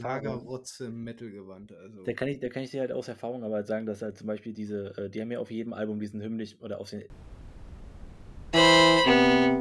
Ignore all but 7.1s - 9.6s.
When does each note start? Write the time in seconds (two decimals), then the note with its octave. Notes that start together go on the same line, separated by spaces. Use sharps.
8.54 E3 C5 B5
9.06 C3 B3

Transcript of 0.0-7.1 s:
Schlagerrotze im Metal-Gewand. Also. Da kann ich, da kann ich dir halt aus Erfahrung aber halt sagen, dass halt zum Beispiel diese, äh, die haben ja auf jedem Album diesen hymnischen, oder auf den,